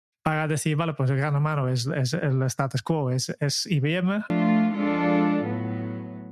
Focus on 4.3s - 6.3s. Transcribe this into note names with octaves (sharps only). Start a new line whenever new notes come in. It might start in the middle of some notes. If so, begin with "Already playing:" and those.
Already playing: F3 A3 D4 F4
F3 G#3 D4 F4 A4
A2 F#3 B3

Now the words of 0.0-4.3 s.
para decir, vale, pues el gran hermano es, es el status quo, es, es, IBM